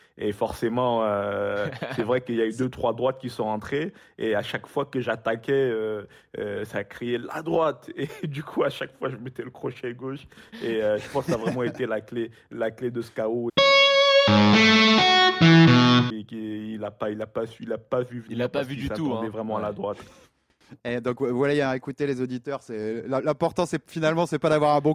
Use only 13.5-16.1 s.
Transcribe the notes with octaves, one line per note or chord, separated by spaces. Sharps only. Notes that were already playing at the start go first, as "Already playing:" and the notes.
C#5
G#2
A3
F#4
E3
B2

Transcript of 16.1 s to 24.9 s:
Et qu'il n'a pas, il a pas su, il a pas vu. Il n'a pas vu du tout. Hein. vraiment à la droite. Et donc voilà, écoutez les auditeurs, c'est l'important, c'est finalement, c'est pas d'avoir un bon